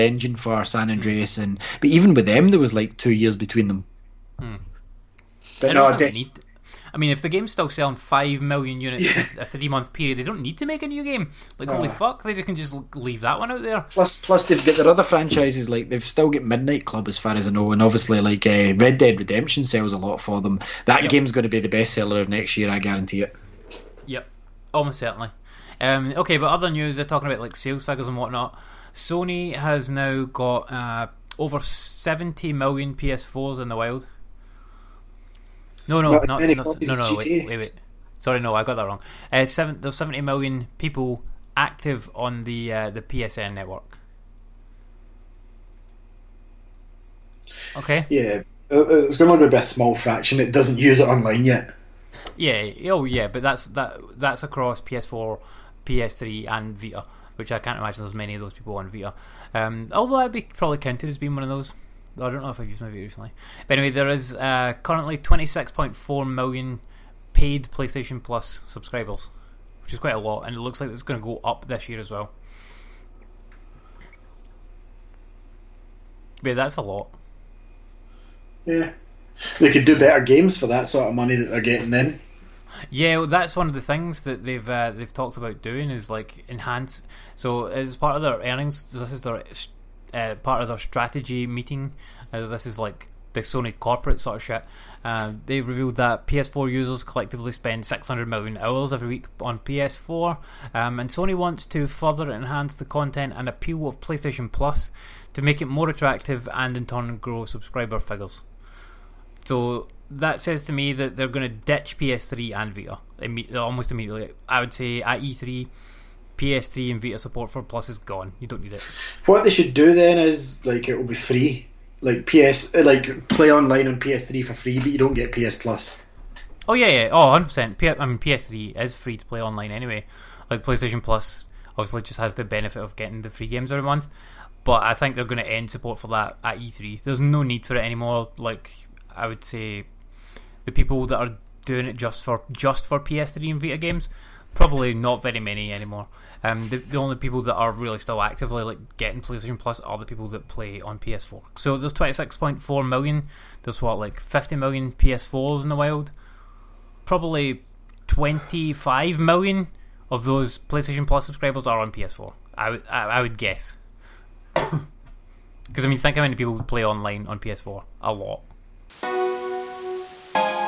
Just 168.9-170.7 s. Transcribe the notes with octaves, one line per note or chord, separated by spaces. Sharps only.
B3 F#4
F3 G#3 F4 G#5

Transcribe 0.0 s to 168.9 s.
engine for San hmm. Andreas, and but even with them, there was like two years between them. Hmm. But I no, don't I think they did. need. I mean, if the game's still selling five million units in a three-month period, they don't need to make a new game. Like, holy Ah. fuck, they just can just leave that one out there. Plus, plus they've got their other franchises. Like they've still got Midnight Club, as far as I know, and obviously like uh, Red Dead Redemption sells a lot for them. That Yep. game's going to be the best seller of next year, I guarantee it. Yep, almost certainly. Um, okay, but other news, they're talking about like sales figures and whatnot. Sony has now got uh, over 70 million PS4s in the wild. No, no, Not not, no, no, wait, wait, wait. Sorry, no, I got that wrong. Uh, seven, there's 70 million people active on the uh, the PSN network. Okay. Yeah, uh, uh, it's going to be a small fraction that doesn't use it online yet. Yeah, oh yeah, but that's that that's across PS4, PS3, and Vita, which I can't imagine there's many of those people on Vita. Um, although I'd be probably counted as being one of those. I don't know if I've used my Vita recently. But anyway, there is uh, currently 26.4 million paid PlayStation Plus subscribers, which is quite a lot, and it looks like it's going to go up this year as well. But that's a lot. Yeah, they could do better games for that sort of money that they're getting then. Yeah, well, that's one of the things that they've uh, they've talked about doing is like enhance. So as part of their earnings, this is their uh, part of their strategy meeting. Uh, this is like the Sony corporate sort of shit. Uh, they've revealed that PS4 users collectively spend 600 million hours every week on PS4, um, and Sony wants to further enhance the content and appeal of PlayStation Plus to make it more attractive and in turn grow subscriber figures. So that says to me that they're going to ditch PS3 and Vita almost immediately. I would say at E3, PS3 and Vita support for Plus is gone. You don't need it. What they should do then is like it will be free, like PS, uh, like play online on PS3 for free, but you don't get PS Plus. Oh yeah, yeah. Oh, 100 percent. P- I mean, PS3 is free to play online anyway. Like PlayStation Plus, obviously, just has the benefit of getting the free games every month. But I think they're going to end support for that at E3. There's no need for it anymore. Like I would say, the people that are doing it just for just for PS3 and Vita games, probably not very many anymore. Um, the, the only people that are really still actively like getting PlayStation Plus are the people that play on PS4. So there's 26.4 million. There's what like 50 million PS4s in the wild probably 25 million of those PlayStation Plus subscribers are on PS4. I would, I, I would guess. Because I mean, think how many people play online on PS4. A lot.